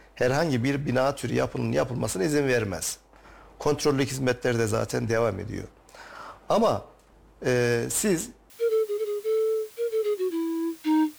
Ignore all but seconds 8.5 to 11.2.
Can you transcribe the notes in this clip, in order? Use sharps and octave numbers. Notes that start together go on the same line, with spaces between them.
A#4
A4
G#4
A4
G#4
A4
A#4
A4
G#4
F#4
E4
D#4